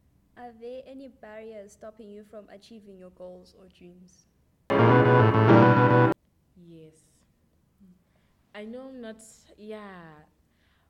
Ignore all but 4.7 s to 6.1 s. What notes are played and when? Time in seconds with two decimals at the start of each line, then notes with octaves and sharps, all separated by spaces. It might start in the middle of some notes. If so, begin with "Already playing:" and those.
Already playing: A1 A2 F3 G#3 C#4
4.79 A#2
4.90 B2
5.05 B2
5.19 A2
5.34 A2
5.48 G2 A#2 E3 G3
5.62 B2
5.76 B2
5.90 B2